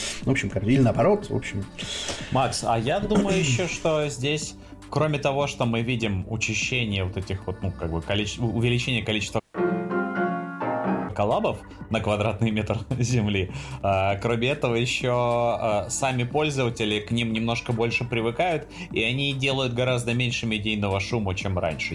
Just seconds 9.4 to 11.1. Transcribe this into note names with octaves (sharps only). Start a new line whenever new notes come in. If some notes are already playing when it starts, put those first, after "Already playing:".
C2 A2 F3
G2 C4 F4 C6 F6
F3 C#4 F5 F#6
A#2 C4 D#4 C#5 A5
B1 F#2 C3 D#3 G5 G#5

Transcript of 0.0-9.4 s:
В общем, или наоборот, в общем. Макс, а я думаю еще, что здесь кроме того, что мы видим учащение вот этих вот, ну, как бы, количество, увеличение количества